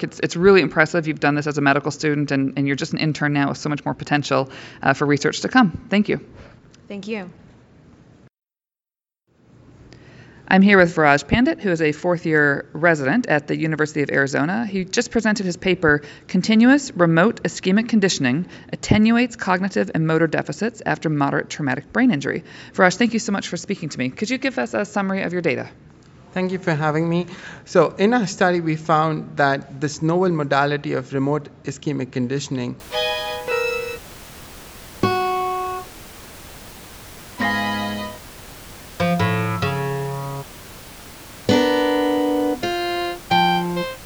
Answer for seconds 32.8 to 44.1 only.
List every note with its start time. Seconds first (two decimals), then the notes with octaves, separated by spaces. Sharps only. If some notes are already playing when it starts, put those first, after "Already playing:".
32.91 B4 D#5 G#5
33.48 A#4 B4 E6
35.03 F#4
37.40 G#2 B3 D#5 F5 G#5 B5 A#6 C7
39.00 F3
39.19 A2
39.62 C#3
41.49 B3 D4 A#4
42.63 F4 C5
43.31 F3 G5
43.76 C5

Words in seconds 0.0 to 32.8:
It's, it's really impressive. You've done this as a medical student, and, and you're just an intern now with so much more potential uh, for research to come. Thank you. Thank you. I'm here with Viraj Pandit, who is a fourth year resident at the University of Arizona. He just presented his paper, Continuous Remote Ischemic Conditioning Attenuates Cognitive and Motor Deficits After Moderate Traumatic Brain Injury. Viraj, thank you so much for speaking to me. Could you give us a summary of your data? Thank you for having me. So, in our study, we found that this novel modality of remote ischemic conditioning